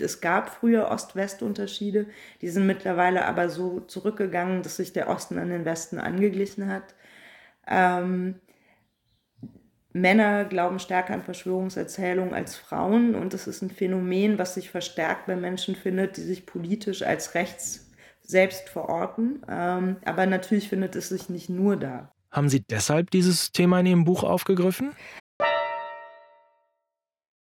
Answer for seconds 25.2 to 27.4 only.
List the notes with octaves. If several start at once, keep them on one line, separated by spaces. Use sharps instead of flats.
D5 E5 A#5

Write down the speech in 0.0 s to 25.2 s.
Es gab früher Ost-West-Unterschiede, die sind mittlerweile aber so zurückgegangen, dass sich der Osten an den Westen angeglichen hat. Ähm, Männer glauben stärker an Verschwörungserzählungen als Frauen und das ist ein Phänomen, was sich verstärkt bei Menschen findet, die sich politisch als rechts selbst verorten. Ähm, aber natürlich findet es sich nicht nur da. Haben Sie deshalb dieses Thema in Ihrem Buch aufgegriffen?